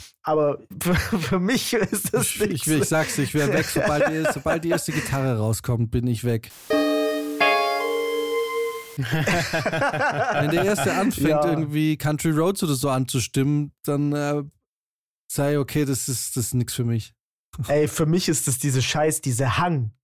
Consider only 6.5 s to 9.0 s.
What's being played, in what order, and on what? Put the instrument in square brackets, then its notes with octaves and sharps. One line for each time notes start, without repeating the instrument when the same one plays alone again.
[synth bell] D4 A4 [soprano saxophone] D#5
[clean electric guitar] G#4 C#5 D#5 [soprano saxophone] F5
[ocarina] A#4 [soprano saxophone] C6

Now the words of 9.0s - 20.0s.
Wenn der erste anfängt, ja. irgendwie Country Roads oder so anzustimmen, dann äh, sei okay, das ist, das ist nichts für mich. Ey, für mich ist das diese Scheiß, diese Hang.